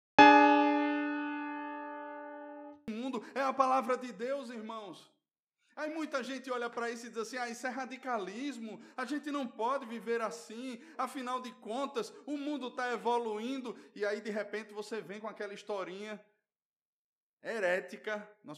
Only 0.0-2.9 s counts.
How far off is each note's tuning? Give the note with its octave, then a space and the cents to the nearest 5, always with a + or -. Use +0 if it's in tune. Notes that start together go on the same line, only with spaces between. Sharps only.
D4 +0 G#4 +0 G#5 +25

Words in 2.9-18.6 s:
mundo. É a palavra de Deus, irmãos. Aí muita gente olha para isso e diz assim: ah, isso é radicalismo, a gente não pode viver assim, afinal de contas, o mundo está evoluindo. E aí, de repente, você vem com aquela historinha herética, nós